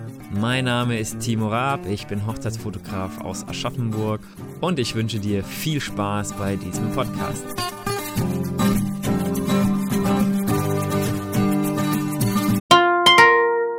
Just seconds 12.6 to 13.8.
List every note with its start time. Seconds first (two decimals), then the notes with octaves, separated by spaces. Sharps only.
12.71 F4
13.06 C6
13.18 A#4